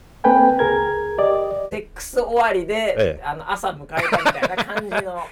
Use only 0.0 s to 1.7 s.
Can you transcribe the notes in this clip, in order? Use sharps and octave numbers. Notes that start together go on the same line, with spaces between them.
A#3 C4 A4 B4 G5 G#5
C#2 G#4 A#4 G#6
G4 D5 D#5